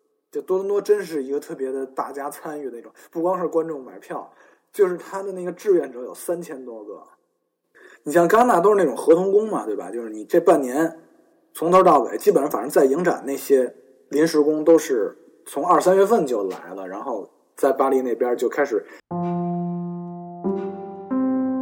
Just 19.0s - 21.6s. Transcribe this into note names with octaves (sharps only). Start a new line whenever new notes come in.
F3
G3
C4